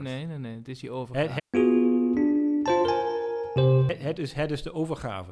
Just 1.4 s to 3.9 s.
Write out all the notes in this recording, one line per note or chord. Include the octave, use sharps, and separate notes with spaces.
B3 F4 F#4 G#4
D4
F4 C5 A5
A#4 G#5
C3 G4 C5